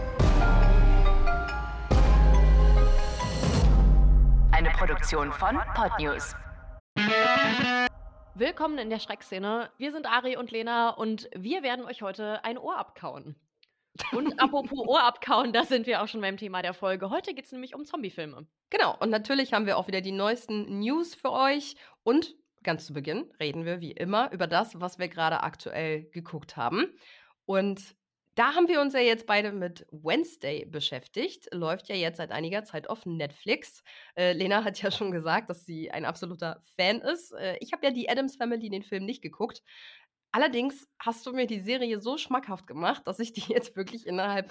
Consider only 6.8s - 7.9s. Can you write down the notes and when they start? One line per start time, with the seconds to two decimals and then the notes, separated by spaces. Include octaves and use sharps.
6.98 G#3
7.08 A3 E5
7.22 B3
7.37 C#4
7.44 A3
7.50 B3
7.60 C#4
7.63 B3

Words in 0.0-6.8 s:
Eine Produktion von Podnews.